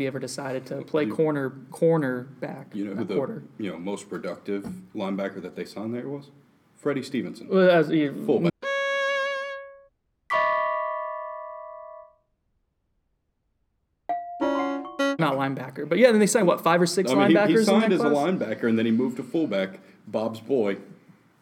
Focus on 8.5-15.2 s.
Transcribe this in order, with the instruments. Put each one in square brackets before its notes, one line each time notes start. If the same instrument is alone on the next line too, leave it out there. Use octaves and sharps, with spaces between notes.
[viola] C#5
[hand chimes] D#5 E5 B5 C#6 D6 B6
[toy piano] F5
[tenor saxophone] C#4 [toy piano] E4 F4 D5
[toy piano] F#5 C6
C#6
[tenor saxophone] C#4